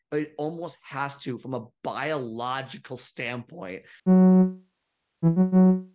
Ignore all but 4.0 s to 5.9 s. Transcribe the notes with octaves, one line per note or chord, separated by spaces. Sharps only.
F#3
E3
F#3
F#3